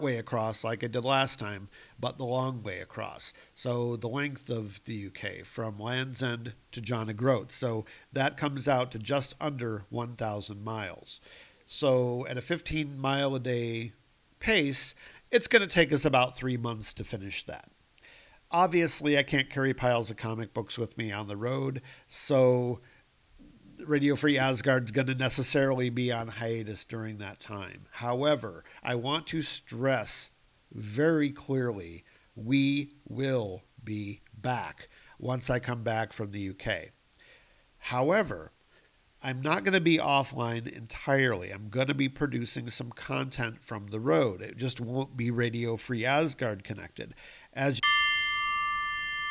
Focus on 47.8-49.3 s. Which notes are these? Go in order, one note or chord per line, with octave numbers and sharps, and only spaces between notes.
D6 A6 C7 G7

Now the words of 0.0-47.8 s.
way across like I did last time, but the long way across. So, the length of the UK from Land's End to John O'Groats. So, that comes out to just under 1,000 miles. So, at a 15 mile a day pace, it's going to take us about three months to finish that. Obviously, I can't carry piles of comic books with me on the road, so Radio Free Asgard's going to necessarily be on hiatus during that time. However, I want to stress very clearly we will be back once I come back from the UK. However, I'm not going to be offline entirely. I'm going to be producing some content from the road. It just won't be Radio Free Asgard connected. As